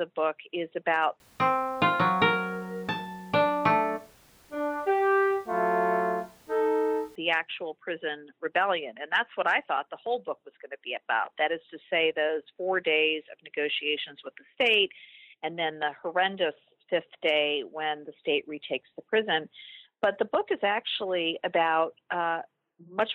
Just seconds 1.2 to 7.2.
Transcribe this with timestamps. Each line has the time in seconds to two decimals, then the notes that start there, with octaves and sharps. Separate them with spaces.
1.40 C4
1.82 F4
2.00 F#3
2.22 A#4
2.89 A5
3.33 D4
3.65 A3
4.52 D4
4.86 G4
5.48 F#3 A3 E4 F4 A4
6.49 D#4 A4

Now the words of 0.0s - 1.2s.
book is about